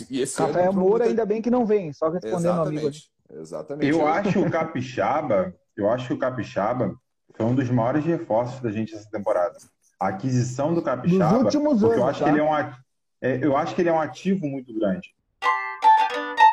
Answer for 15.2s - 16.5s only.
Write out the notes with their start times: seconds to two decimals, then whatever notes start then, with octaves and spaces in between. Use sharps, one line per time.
15.42 G4 A5 C6
15.82 G5 A5
15.97 G4 A#4 G#5 A5
16.10 B3 D4
16.37 A5 A#5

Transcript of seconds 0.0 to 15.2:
esse, e esse Rafael Moura, ainda bem que não vem, só respondendo ao amigo. Exatamente. Eu acho o Capixaba, eu acho que o Capixaba foi um dos maiores reforços da gente essa temporada a aquisição do Capixaba, Nos últimos anos, eu acho tá? que ele é um é, eu acho que ele é um ativo muito grande.